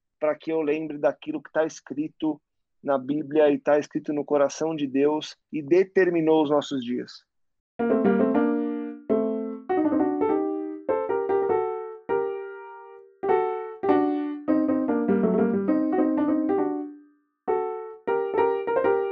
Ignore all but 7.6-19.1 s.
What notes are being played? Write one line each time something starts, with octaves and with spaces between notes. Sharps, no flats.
A#3
A3 C4
G3 A#3
A3 C4
A#3 D4
A3 C4
F#4
D#4
D4
C4 D#4
D4 F#4
A4
D#4 G4
A4 C5
G4 A#4
G4 A#4
A#4
F#4 A4
G4 A#4
G4
F#4 A4
G4
D4 F#4
C4 D#4
C4 D#4
A#3 D4
G3 A#3
F#3 A3
A3
G3 A#3
G3
C4 D#4
F#4
C4 D#4
D4
C4 D#4
G4
D4 F#4
F#4 A4
G4 A#4
A4
G4 A#4
A#4
C5
G4 A#4